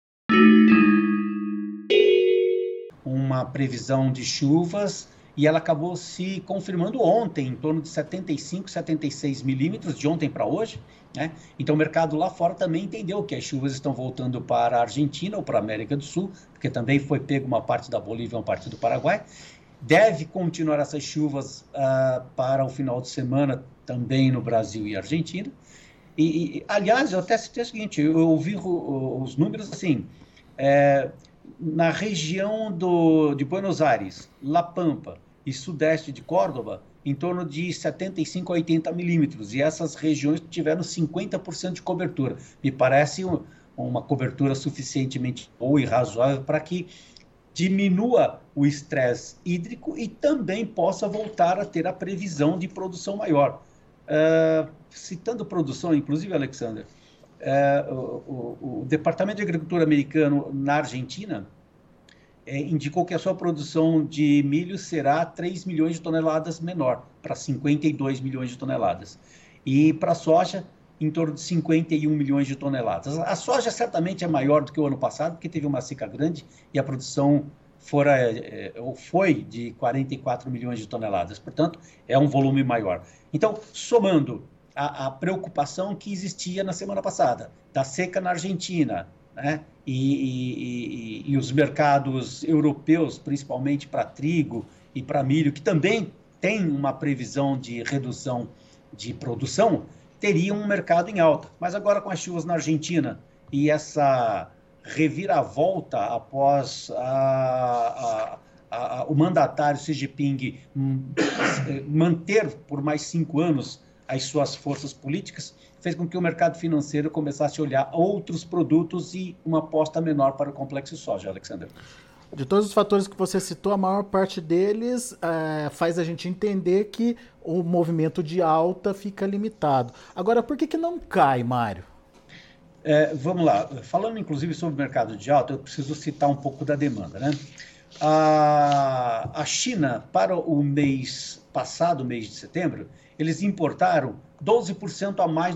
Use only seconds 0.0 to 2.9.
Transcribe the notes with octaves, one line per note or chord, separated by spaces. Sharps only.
A3 D#4 F#4
G#3 D#4 E4
F#4 G#4 A#4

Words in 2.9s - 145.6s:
uma previsão de chuvas e ela acabou se confirmando ontem, em torno de 75, 76 milímetros, de ontem para hoje. Né? Então o mercado lá fora também entendeu que as chuvas estão voltando para a Argentina ou para a América do Sul, porque também foi pego uma parte da Bolívia e uma parte do Paraguai. Deve continuar essas chuvas uh, para o final de semana também no Brasil e Argentina. E, e aliás, eu até citei o seguinte: eu ouvi os números assim. É, na região do, de Buenos Aires, La Pampa, e sudeste de Córdoba, em torno de 75 a 80 milímetros. E essas regiões tiveram 50% de cobertura. Me parece uma cobertura suficientemente boa e razoável para que diminua o estresse hídrico e também possa voltar a ter a previsão de produção maior. Uh, citando produção, inclusive, Alexander, uh, o, o, o Departamento de Agricultura americano na Argentina é, indicou que a sua produção de milho será 3 milhões de toneladas menor, para 52 milhões de toneladas. E para a soja, em torno de 51 milhões de toneladas. A soja certamente é maior do que o ano passado, porque teve uma seca grande e a produção fora, é, foi de 44 milhões de toneladas. Portanto, é um volume maior. Então, somando a, a preocupação que existia na semana passada, da seca na Argentina, né? E, e, e, os mercados europeus, principalmente para trigo e para milho, que também tem uma previsão de redução de produção, teriam um mercado em alta. Mas agora com as chuvas na Argentina e essa reviravolta após a, a, a, o mandatário Xi Jinping hum, manter por mais cinco anos as suas forças políticas, fez com que o mercado financeiro começasse a olhar outros produtos e uma aposta menor para o complexo soja, Alexander. De todos os fatores que você citou, a maior parte deles é, faz a gente entender que o movimento de alta fica limitado. Agora, por que, que não cai, Mário? É, vamos lá, falando inclusive sobre o mercado de alta, eu preciso citar um pouco da demanda. Né? A, a China, para o mês passado, mês de setembro, eles importaram 12% a mais